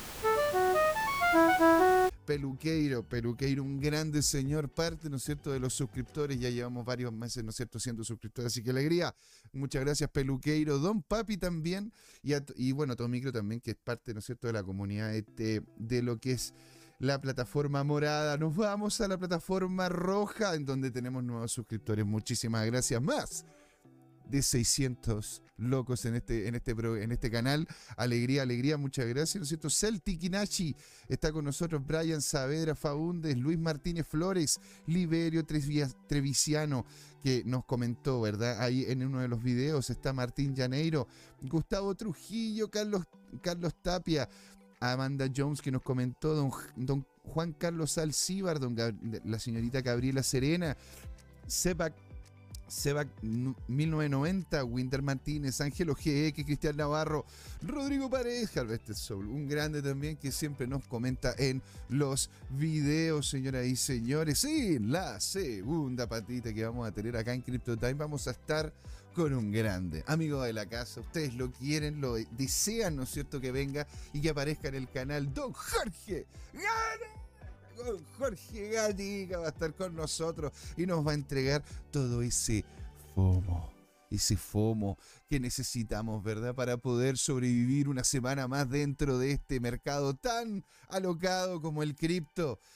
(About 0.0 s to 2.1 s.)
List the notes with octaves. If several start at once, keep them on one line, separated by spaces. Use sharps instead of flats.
A4
D5
F#4
D#5
A5
C#6
F5
E4
F#5
E4
F#4